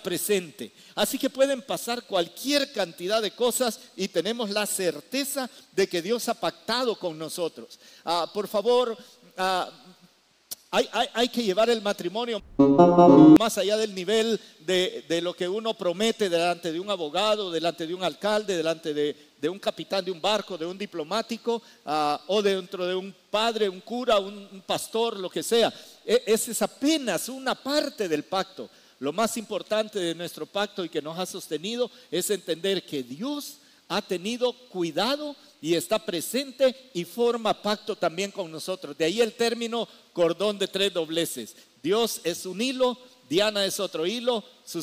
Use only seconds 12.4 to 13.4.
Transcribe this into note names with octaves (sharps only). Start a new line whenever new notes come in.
C#3
F3
F3
C#3
D#3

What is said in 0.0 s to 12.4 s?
presente. Así que pueden pasar cualquier cantidad de cosas y tenemos la certeza de que Dios ha pactado con nosotros. Ah, por favor, ah, hay, que llevar el matrimonio